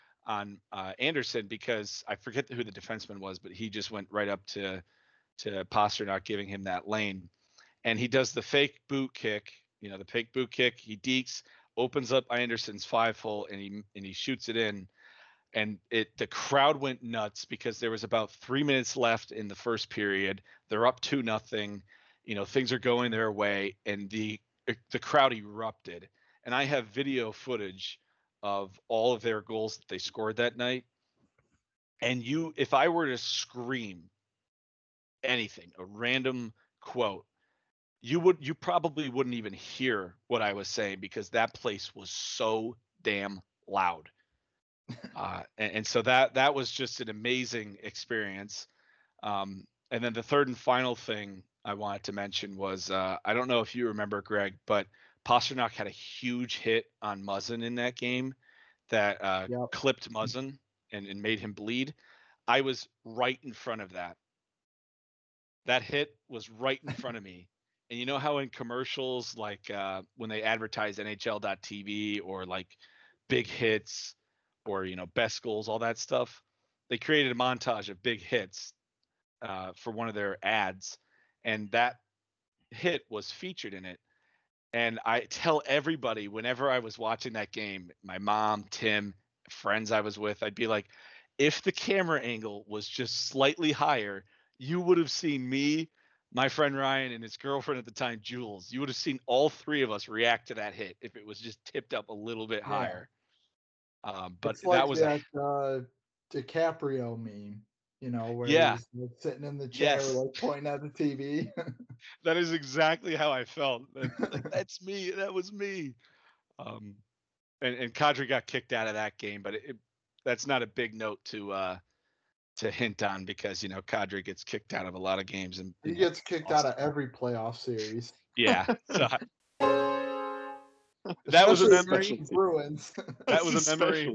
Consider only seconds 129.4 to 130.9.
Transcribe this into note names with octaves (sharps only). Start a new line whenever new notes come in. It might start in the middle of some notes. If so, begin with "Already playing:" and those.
C#4 G#4 A4 C5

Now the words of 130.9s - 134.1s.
that was a memory. Bruins. that was a memory,